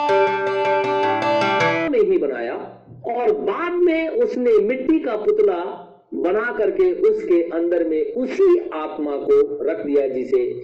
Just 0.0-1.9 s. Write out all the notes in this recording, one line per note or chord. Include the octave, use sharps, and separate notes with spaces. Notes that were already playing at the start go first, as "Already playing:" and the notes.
Already playing: D4
G3
G3
D4
G3
D4
A2
D4
G3
E3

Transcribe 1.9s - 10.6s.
में ही बनाया और बाद में उसने मिट्टी का पुतला बना करके उसके अंदर में उसी आत्मा को रख दिया जिसे